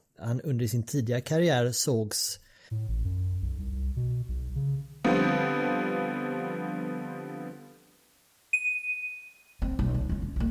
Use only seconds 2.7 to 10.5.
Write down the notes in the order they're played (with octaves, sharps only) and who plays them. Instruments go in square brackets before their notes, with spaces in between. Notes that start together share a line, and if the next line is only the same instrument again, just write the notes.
[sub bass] A2
A1
F#2
B1
C2
C2
B2
B1
C#3
[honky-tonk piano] D3 F3 G3 B3 C4
[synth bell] D#7
[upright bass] C4
B1
D2
C#2 C#4
C#4
B1 A#3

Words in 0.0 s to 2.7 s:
han under sin tidiga karriär sågs